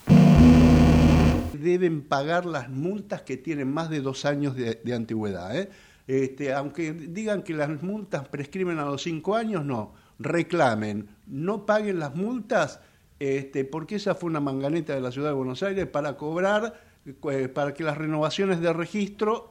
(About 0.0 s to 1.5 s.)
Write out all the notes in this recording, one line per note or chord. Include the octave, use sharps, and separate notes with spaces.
D#3 F#3 A3 A#3
F1 D#2 A2 B3